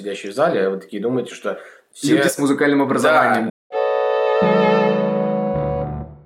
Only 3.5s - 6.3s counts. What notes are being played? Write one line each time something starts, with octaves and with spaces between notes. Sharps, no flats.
A4 B4 C#5 D#5 F#5
D#3 F#3 G#3
D#1 D2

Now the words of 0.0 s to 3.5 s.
сидящий в зале, а вы такие думаете, что все... Люди с музыкальным образованием.